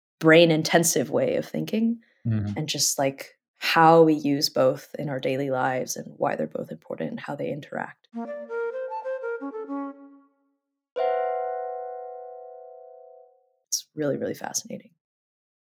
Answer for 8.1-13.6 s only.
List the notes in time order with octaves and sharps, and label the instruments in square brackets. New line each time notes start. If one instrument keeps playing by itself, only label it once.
[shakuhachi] A#3
D5
A#4
C5
A5
C5
A#4
C#4
A4
C#4
[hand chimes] B4 C5 E5 F#5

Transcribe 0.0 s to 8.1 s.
brain intensive way of thinking mm-hmm. and just like how we use both in our daily lives and why they're both important and how they interact.